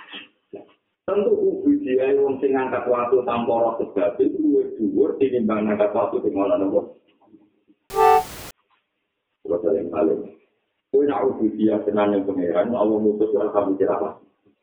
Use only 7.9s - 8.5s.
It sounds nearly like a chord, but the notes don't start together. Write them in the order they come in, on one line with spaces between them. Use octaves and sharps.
G4 A4 A5 F#5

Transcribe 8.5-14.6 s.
Kulo yang paling. Kowe nak ubi dia tenan yang pangeran, Allah mutus ora kamu kira apa.